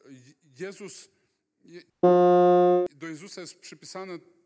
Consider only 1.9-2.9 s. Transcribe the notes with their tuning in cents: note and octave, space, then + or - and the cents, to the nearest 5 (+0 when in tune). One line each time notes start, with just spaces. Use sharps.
F3 +35